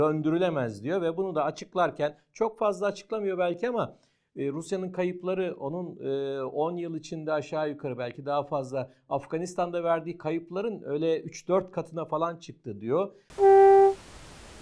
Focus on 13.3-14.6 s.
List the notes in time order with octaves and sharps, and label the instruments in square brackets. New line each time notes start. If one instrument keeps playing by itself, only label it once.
[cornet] G4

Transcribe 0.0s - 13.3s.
döndürülemez diyor ve bunu da açıklarken çok fazla açıklamıyor belki ama e, Rusya'nın kayıpları onun 10 e, yıl içinde aşağı yukarı belki daha fazla Afganistan'da verdiği kayıpların öyle 3-4 katına falan çıktı diyor